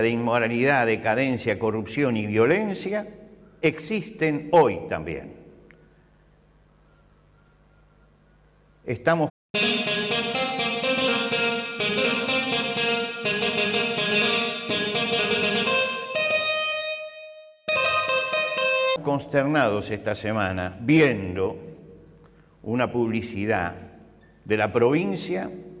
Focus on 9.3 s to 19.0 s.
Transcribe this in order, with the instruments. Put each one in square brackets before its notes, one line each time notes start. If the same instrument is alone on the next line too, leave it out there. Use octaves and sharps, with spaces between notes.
[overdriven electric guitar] G#3
A#3
G#3
A#3
C4
A#3
C4
C4
A#3
A#3
G#3
C4
A#3
C4
A#3
A#3
G#3
A#3
G#3
A#3
G#3
G#3
A#3
G#3
A#3
A#3
G#3
A#3
G#3
A#3
C5
D#5
D#5
D#5
C5
D#5
C5
D#5
C5